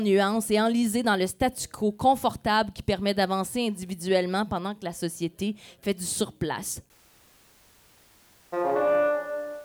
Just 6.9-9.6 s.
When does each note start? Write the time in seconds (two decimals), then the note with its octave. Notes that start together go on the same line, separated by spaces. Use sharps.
8.52 F3
8.64 C#3
8.75 D4